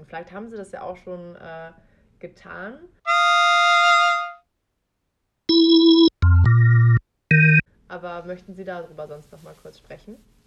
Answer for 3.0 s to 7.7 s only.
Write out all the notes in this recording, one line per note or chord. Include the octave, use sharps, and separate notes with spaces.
F5 D#6
E4
F2
A#2
D#3